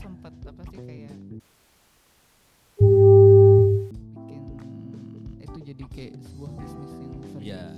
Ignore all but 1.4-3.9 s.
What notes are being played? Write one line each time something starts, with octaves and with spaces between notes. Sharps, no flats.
G#2 G4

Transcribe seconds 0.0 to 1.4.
sempat apa sih kayak